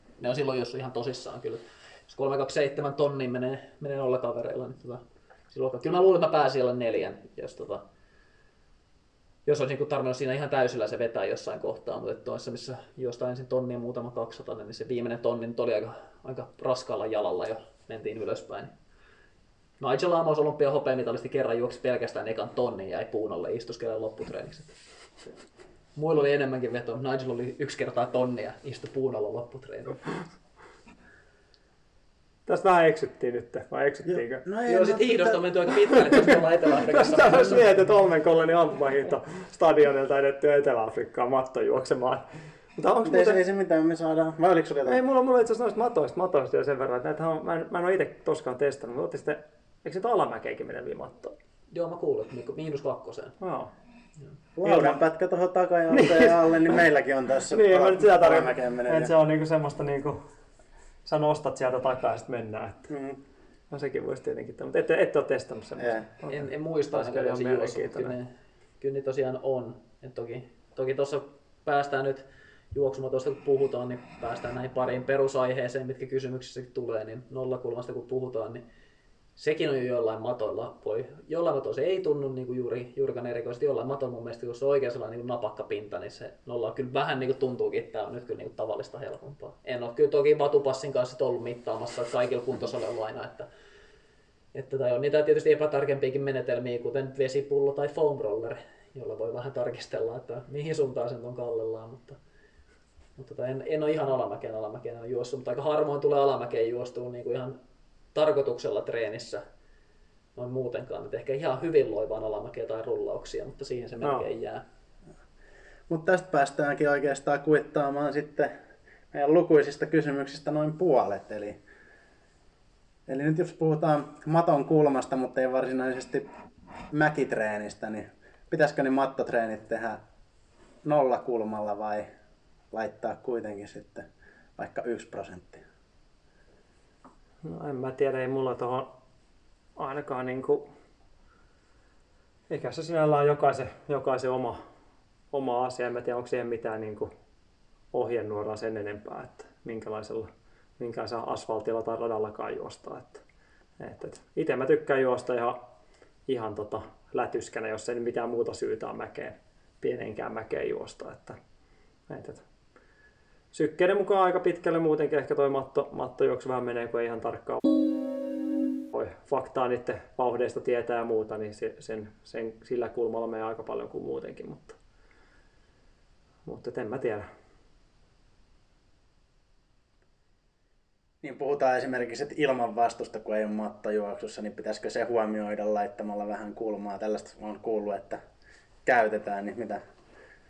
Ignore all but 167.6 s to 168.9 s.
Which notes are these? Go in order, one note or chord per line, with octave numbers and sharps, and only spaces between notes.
C4 D#4 C#5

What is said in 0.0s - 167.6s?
ne on silloin juossut ihan tosissaan kyllä. Jos 327 tonniin menee, menee nolla kavereilla, niin tota, silloin, kyllä mä luulen, että mä pääsin alle neljän, jos tota, jos olisi niin tarvinnut siinä ihan täysillä se vetää jossain kohtaa, mutta tuossa missä jostain ensin tonni ja muutama 200, niin se viimeinen tonni oli aika, aika raskaalla jalalla jo, mentiin ylöspäin. Nigel Amos olympia hopeamitalisti kerran juoksi pelkästään ekan tonnin ja jäi puun alle istuskelemaan lopputreeniksi. Muilla oli enemmänkin veto. Nigel oli yksi kertaa tonnia istui puun alla lopputreeniin. Tästä vähän eksyttiin nyt, vai eksyttiinkö? No Joo, no, sit hiihdosta on tä- menty aika pitkälle, koska me ollaan Etelä-Afrikassa. Tästä olisi mietit, että Holmenkollenin ampumahiihto stadionilta edettyä Etelä-Afrikkaan matto juoksemaan. Mutta onko Ei, se- muuten... ei se mitään, me saadaan. Vai oliko sulla Ei, jotain? mulla, mulla itse asiassa noista matoista, matoista jo sen verran, että näitähän on, mä, en, mä en ole itse koskaan testannut, mutta ootte sitten, eikö se alamäkeenkin meneviä mattoja? Joo, mä kuulin, että miinus kakkoseen. Joo. Laudan pätkä tuohon takajalteen alle, niin meilläkin on tässä. Niin, mä nyt sitä tarkoitan, se on niinku semmoista niinku, sä nostat sieltä takaa ja sitten mennään. Että, Mm. no sekin voisi tietenkin, tehdä, mutta ette, ette ole testannut semmoista. Okei. En, en muista ainakaan, kyllä jos kyllä, mielenkiintoinen. ne, kyllä niitä tosiaan on. Et toki toki tuossa päästään nyt juoksumatosta kun puhutaan, niin päästään näihin pariin perusaiheeseen, mitkä kysymyksissäkin tulee, niin nollakulmasta kun puhutaan, niin sekin on jo jollain matoilla. Voi, jollain matoilla se ei tunnu niin kuin juuri, juurikaan erikoisesti. Jollain matoilla mun mielestä, jos se on oikein sellainen niin kuin napakkapinta, niin se nolla kyllä vähän niin kuin tuntuukin, että tämä on nyt kyllä niin kuin tavallista helpompaa. En ole kyllä toki vatupassin kanssa ollut mittaamassa kaikilla kuntosalilla aina, että että tai on niitä tietysti epätarkempiakin menetelmiä, kuten vesipullo tai foam roller, jolla voi vähän tarkistella, että mihin suuntaan sen on kallellaan, mutta, mutta tota, en, en ole ihan alamäkeen alamäkeen en juossut, mutta aika harvoin tulee alamäkeen juostua niin kuin ihan tarkoituksella treenissä noin muutenkaan, että ehkä ihan hyvin loi vaan alamäkeä tai rullauksia, mutta siihen se No. melkein jää. Mutta tästä päästäänkin oikeastaan kuittaamaan sitten meidän lukuisista kysymyksistä noin puolet. Eli Eli nyt jos puhutaan maton kulmasta, mutta ei varsinaisesti mäkitreenistä, niin pitäisikö ne mattotreenit tehdä nolla kulmalla vai laittaa kuitenkin sitten vaikka yksi prosentti? No en mä tiedä, ei mulla tuohon ainakaan niinku... Eikä se sinällään jokaisen, jokaisen oma, oma asia. En mä tiedä, onko siihen mitään niinku ohjenuoraa sen enempää, että minkälaisella, minkälaisella asfaltilla tai radallakaan juosta. Että, että, että itse mä tykkään juosta ihan, ihan tota lätyskänä, jos ei mitään muuta syytä on mäkeen, pienenkään mäkeen juosta. Että, että, että sykkeiden mukaan aika pitkälle muutenkin ehkä toi matto, mattojuoksu vähän menee, kun ei ihan tarkkaan